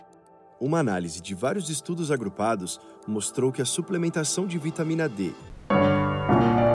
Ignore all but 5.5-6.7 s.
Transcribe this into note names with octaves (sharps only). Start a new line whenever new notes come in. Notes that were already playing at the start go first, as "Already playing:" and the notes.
G2 D3 C#5
C2 A#2
D5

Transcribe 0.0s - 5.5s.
Uma análise de vários estudos agrupados mostrou que a suplementação de vitamina D